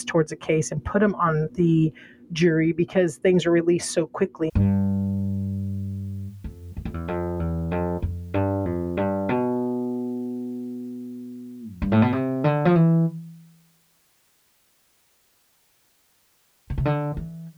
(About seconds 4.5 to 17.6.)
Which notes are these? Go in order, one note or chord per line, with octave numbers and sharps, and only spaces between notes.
G2
F2
E2
F2
E2
F2
E2
F2
F2
G2
F2
G2
B2
F2
G2
A2
B2
C3
D3
F3
E3
B2
C3
D3
E3